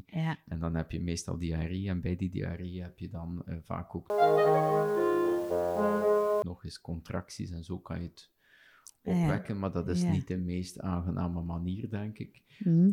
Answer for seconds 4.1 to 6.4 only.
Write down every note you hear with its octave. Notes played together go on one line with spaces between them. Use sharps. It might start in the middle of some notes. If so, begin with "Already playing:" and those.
Already playing: G#3
D#3 F5
D#5
D#3
C#5
G#3
G#2 F4
F2
F2
G#3
G#3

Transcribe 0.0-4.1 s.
Ja. En dan heb je meestal diarree. En bij die diarree heb je dan uh, vaak ook